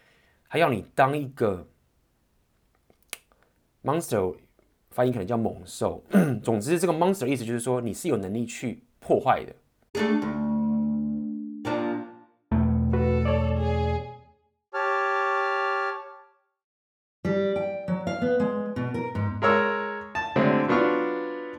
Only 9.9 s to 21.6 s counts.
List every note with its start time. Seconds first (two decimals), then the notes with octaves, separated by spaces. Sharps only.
9.95 A3 D4 G#4
10.22 D2
11.65 A#2 F3 D4
12.52 E2 B2 A3
12.93 F#4 A4 B4
13.25 C#5 D5
13.57 G#4
14.74 G4 C#5 A5 F6
17.25 G3
17.56 G5
17.88 F#3
18.07 F5
18.22 B3
18.40 G#3
18.76 B2
18.94 A#4
19.15 G#2
19.42 G#3 A#4 C#5 E6
20.15 A5
20.36 D3 F#3 G#3 A3 C4 D4
20.68 F#3 B3 D4 F4 C#6